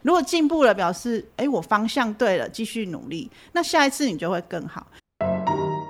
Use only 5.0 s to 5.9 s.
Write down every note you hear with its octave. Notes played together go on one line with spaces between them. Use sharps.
F#1 E5
F#2 D#3 G3 A#5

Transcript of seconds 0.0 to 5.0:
如果进步了，表示诶，我方向对了，继续努力。那下一次你就会更好。